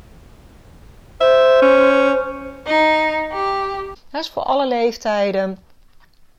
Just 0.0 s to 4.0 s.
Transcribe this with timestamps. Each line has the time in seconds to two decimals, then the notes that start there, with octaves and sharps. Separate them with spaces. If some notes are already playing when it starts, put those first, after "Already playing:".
1.21 C5 E5
1.62 C#4
2.67 D#4
3.33 G4